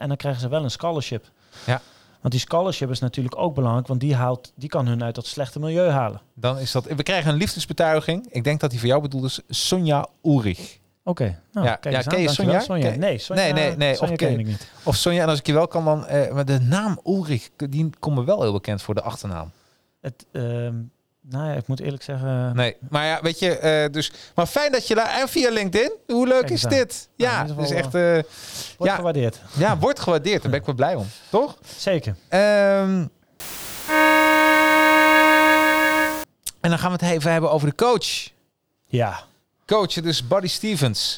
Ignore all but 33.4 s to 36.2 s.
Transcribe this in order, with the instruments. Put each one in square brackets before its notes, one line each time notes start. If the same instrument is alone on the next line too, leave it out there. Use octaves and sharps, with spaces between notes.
[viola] D#4 C#5